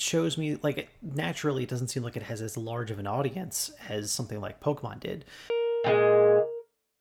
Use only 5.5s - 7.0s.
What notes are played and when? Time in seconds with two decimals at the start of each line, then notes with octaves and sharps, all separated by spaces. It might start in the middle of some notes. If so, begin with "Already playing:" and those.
Already playing: A#4
5.84 A#2 F3 G#3